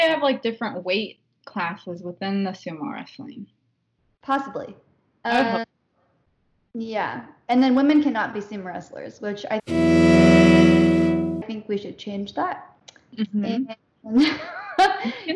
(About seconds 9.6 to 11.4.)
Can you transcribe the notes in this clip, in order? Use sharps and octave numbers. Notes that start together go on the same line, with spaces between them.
E2 F#3 E4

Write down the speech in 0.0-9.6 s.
have like different weight classes within the sumo wrestling. Possibly. Uh, yeah. And then women cannot be sumo wrestlers, which I